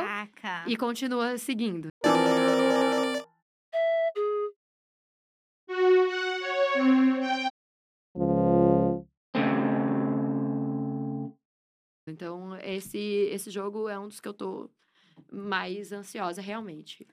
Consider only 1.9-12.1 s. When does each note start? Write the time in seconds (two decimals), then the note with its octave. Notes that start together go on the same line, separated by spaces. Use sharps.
2.04 E3 F3 C4 A#4 D5
3.73 E5
4.16 G#4
5.67 F#4
6.07 F#5
6.40 C#5
6.74 C4
7.20 G5
8.17 C#2 F3
9.35 C#3 A3 C4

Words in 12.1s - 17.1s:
Então, esse, esse jogo é um dos que eu tô mais ansiosa, realmente.